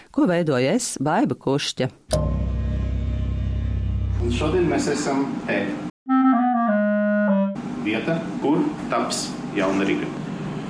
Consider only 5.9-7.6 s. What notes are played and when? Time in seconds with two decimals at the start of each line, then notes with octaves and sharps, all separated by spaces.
6.09 C4
6.24 C4
6.33 A#3
6.39 B3
6.54 A#3
6.68 G#3
7.29 G3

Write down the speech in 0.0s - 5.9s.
ko veidoja es, Baiba Kušķa. Un šodien mēs esam te,